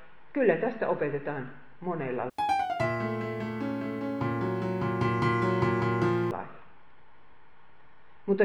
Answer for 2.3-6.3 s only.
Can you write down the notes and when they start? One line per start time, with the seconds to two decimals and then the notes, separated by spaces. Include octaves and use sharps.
2.38 G#5
2.49 G5
2.59 F#5
2.70 F5
2.80 A#2 E5
3.00 A3
3.21 A3
3.40 A3
3.61 C#4
3.81 A3
4.01 C#4
4.21 A#2
4.41 F#3
4.62 F#3
4.81 A#2
5.01 A#2
5.22 A#2
5.42 F#3
5.62 A#2
5.82 A#2
6.02 F3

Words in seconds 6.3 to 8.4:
lailla. Mutta